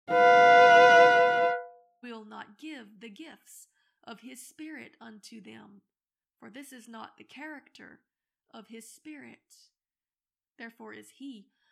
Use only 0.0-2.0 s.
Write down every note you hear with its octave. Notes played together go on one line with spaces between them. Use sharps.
B4 F5